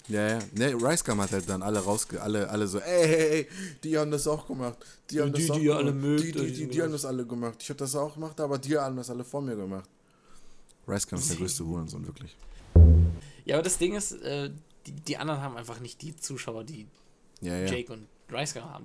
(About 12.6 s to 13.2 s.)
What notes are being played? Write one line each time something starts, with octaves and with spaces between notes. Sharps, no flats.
E2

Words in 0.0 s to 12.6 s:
Ja, ja. Ne, Rice Gum hat halt dann alle rausge... Alle, alle so, ey, hey, hey, die haben das auch gemacht. Die haben die, das auch die ihr alle gemacht. mögt, Die, die, die die, die haben das alle gemacht. Ich habe das auch gemacht, aber die haben das alle vor mir gemacht. Rice Gum ist der größte Hurensohn, wirklich.